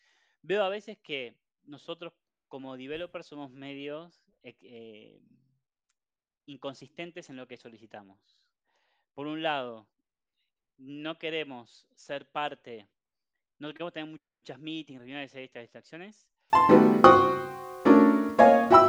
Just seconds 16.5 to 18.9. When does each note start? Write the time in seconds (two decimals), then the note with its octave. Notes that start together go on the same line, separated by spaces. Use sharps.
16.53 A5 C6
16.69 D#3 G3 A3 B3 F#4
17.04 F#4 C5 G5 C#6 D#6 F#6
17.85 A3 C#4 D4 F#4 A#4
18.38 A#3 C#5 D#5 F5 G#5
18.70 F#4 E5 G5 B5 E6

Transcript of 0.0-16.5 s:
Veo a veces que nosotros como developers somos medios eh, eh, inconsistentes en lo que solicitamos. Por un lado, no queremos ser parte, no queremos tener muchas meetings, reuniones, estas distracciones,